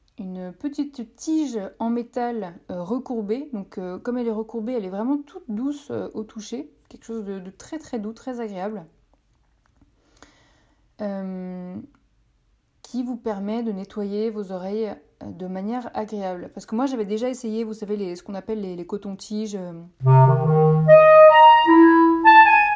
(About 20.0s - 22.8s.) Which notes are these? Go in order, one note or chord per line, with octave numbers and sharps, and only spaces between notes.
C3
D#3
D#3
D#5
A#5
E4
A5
G#5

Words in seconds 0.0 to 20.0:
une petite tige en métal euh, recourbée. Donc euh, comme elle est recourbée, elle est vraiment toute douce au toucher. Quelque chose de, très très doux, très agréable. qui vous permet de nettoyer vos oreilles de manière agréable. Parce que moi j'avais déjà essayé, vous savez, ce qu'on appelle les, les cotons-tiges